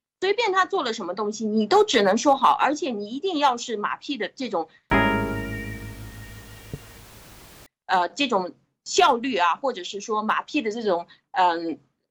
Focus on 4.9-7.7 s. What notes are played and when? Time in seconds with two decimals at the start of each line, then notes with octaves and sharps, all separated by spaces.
4.91 G#1 A2 G3 G#3 C#4 E4 G#4 A#4